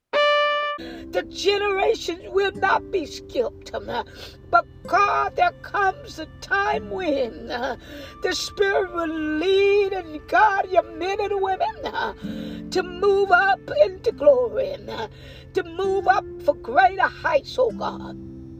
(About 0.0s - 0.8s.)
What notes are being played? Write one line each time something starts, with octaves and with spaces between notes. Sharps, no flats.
D5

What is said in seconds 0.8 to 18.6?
The generations will not be skipped. But God, there comes a time when the Spirit will lead and guide your men and women to move up into glory, uh, to move up for greater heights, oh God.